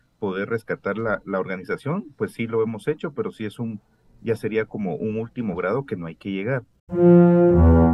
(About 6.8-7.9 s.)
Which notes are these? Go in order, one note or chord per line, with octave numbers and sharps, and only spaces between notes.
F3
E2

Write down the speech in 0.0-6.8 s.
poder rescatar la, la organización, pues sí lo hemos hecho, pero sí es un, ya sería como un último grado que no hay que llegar.